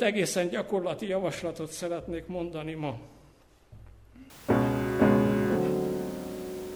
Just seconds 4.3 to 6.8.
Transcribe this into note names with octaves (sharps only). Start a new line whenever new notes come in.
C#2 B2 G#3 C#4
C#2 B2 G#3 C#4
D3 F#3 A3 C4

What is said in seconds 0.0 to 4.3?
egészen gyakorlati javaslatot szeretnék mondani ma.